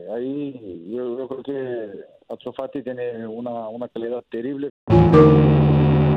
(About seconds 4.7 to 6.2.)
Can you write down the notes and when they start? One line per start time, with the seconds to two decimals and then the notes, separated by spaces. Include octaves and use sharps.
4.90 D#2 A2 E3 F4 G#5
5.12 E2 D3 A3 D#4 A#4 D6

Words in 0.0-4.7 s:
Ahí yo, yo creo que Ansu Fati tiene una, una calidad terrible.